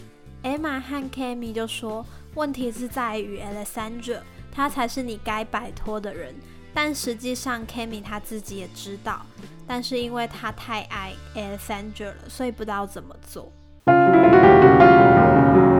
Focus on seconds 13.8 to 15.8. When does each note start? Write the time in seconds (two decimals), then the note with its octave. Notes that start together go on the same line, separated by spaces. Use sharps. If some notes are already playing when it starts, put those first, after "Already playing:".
13.87 C#3 F4
14.06 F#3
14.13 E4
14.23 E1 F4
14.33 F#4
14.43 D#2 G4
14.62 C#3 F#4
14.80 F#3 F4
14.99 E1
15.17 D#2
15.36 C#3
15.54 F#3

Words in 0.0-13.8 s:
Emma 和 Kami 就说：“问题是在于 Alexandra，他才是你该摆脱的人。但实际上，Kami 他自己也知道，但是因为他太爱 Alexandra 了，所以不知道怎么做。